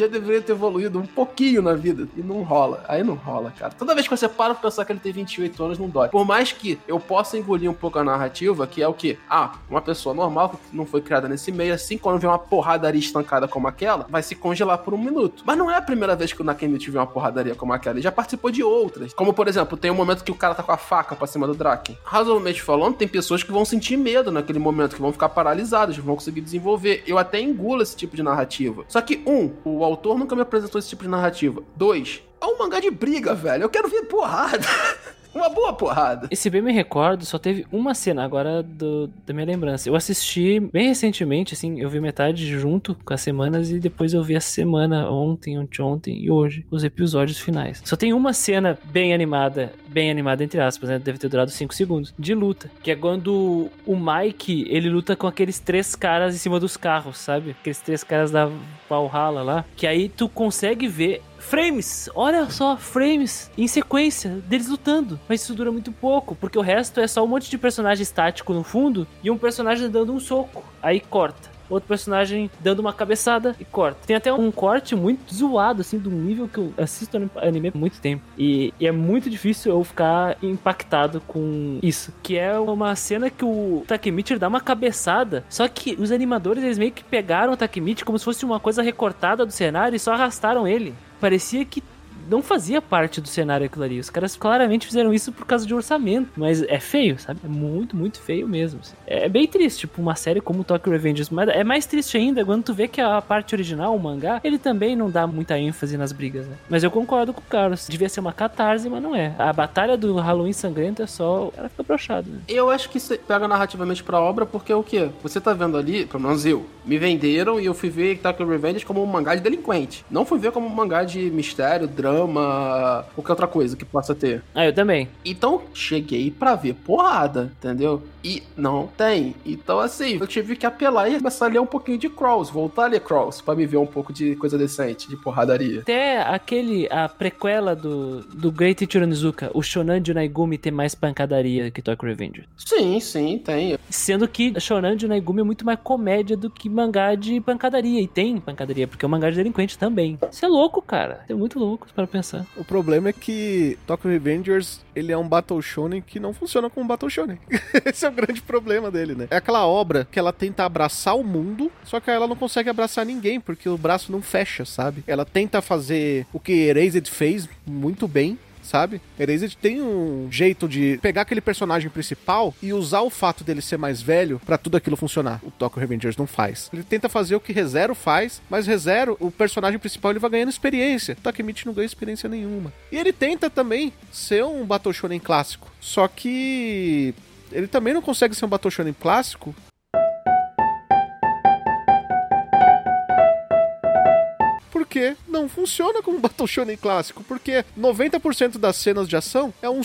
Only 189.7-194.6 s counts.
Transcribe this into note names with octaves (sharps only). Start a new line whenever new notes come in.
E5
F#5
A5
G5
A5
G5
A5
G5
F#5
G5
G5
F#5
G5
F#5
F#5
E5
E5
E5
F#5
E5
A5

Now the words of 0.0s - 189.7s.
já deveria ter evoluído um pouquinho na vida. E não rola. Aí não rola, cara. Toda vez que você para pra pensar que ele tem 28 anos, não dói. Por mais que eu possa engolir um pouco a narrativa, que é o que? Ah, uma pessoa normal, que não foi criada nesse meio, assim, quando vê uma porradaria estancada como aquela, vai se congelar por um minuto. Mas não é a primeira vez que o Nakemichi vê uma porradaria como aquela. Ele já participou de outras. Como, por exemplo, tem um momento que o cara tá com a faca pra cima do Draken. Razoavelmente falando, tem pessoas que vão sentir medo naquele momento, que vão ficar paralisadas, não vão conseguir desenvolver. Eu até engulo esse tipo de narrativa. Só que, um, o autor nunca me apresentou esse tipo de narrativa. Dois, é um mangá de briga, velho. Eu quero ver porrada. Uma boa porrada. Esse bem me recordo, só teve uma cena agora do, da minha lembrança. Eu assisti bem recentemente, assim, eu vi metade junto com as semanas e depois eu vi a semana ontem, ontem e hoje, os episódios finais. Só tem uma cena bem animada, bem animada entre aspas, né? Deve ter durado 5 segundos, de luta. Que é quando o Mike, ele luta com aqueles três caras em cima dos carros, sabe? Aqueles três caras da Valhalla lá. Que aí tu consegue ver frames, olha só, frames em sequência deles lutando. Mas isso dura muito pouco, porque o resto é só um monte de personagem estático no fundo e um personagem dando um soco. Aí corta outro personagem dando uma cabeçada e corta. Tem até um corte muito zoado, assim, do nível que eu assisto anime há muito tempo. E, e, é muito difícil eu ficar impactado com isso. Que é uma cena que o Takemichi dá uma cabeçada, só que os animadores, eles meio que pegaram o Takemichi como se fosse uma coisa recortada do cenário e só arrastaram ele. Parecia que não fazia parte do cenário aquilo ali. Os caras claramente fizeram isso por causa de orçamento. Mas é feio, sabe? É muito, muito feio mesmo. Assim. É bem triste, tipo, uma série como Tokyo Revengers. Mas é mais triste ainda quando tu vê que a parte original, o mangá, ele também não dá muita ênfase nas brigas, né? Mas eu concordo com o Carlos. Devia ser uma catarse, mas não é. A batalha do Halloween sangrento é só. Ela fica brochado, né? Eu acho que isso pega narrativamente pra obra, porque é o quê? Você tá vendo ali, pelo menos eu, me venderam e eu fui ver Tokyo Revengers como um mangá de delinquente. Não fui ver como um mangá de mistério, drama drama, qualquer outra coisa que possa ter. Ah, eu também. Então, cheguei pra ver porrada, entendeu? E não tem. Então, assim, eu tive que apelar e começar a ler um pouquinho de Cross, voltar a ler Cross, pra me ver um pouco de coisa decente, de porradaria. Até aquele, a prequela do, do Great Ichironizuka, o Shonan de Naigumi tem mais pancadaria que Tokyo Revenger. Sim, sim, tem. Sendo que Shonan de Naigumi é muito mais comédia do que mangá de pancadaria. E tem pancadaria, porque é um mangá de delinquente também. Isso é louco, cara. É muito louco para pensar. O problema é que Tokyo Revengers, ele é um Battle Shonen que não funciona como Battle Shonen. Esse é o grande problema dele, né? É aquela obra que ela tenta abraçar o mundo, só que ela não consegue abraçar ninguém, porque o braço não fecha, sabe? Ela tenta fazer o que Erased fez muito bem, sabe? Erased tem um jeito de pegar aquele personagem principal e usar o fato dele ser mais velho para tudo aquilo funcionar. O Tokyo Revengers não faz. Ele tenta fazer o que ReZero faz, mas ReZero, o personagem principal, ele vai ganhando experiência. Takemichi não ganha experiência nenhuma. E ele tenta também ser um Battle Shonen clássico. Só que ele também não consegue ser um Battle Shonen clássico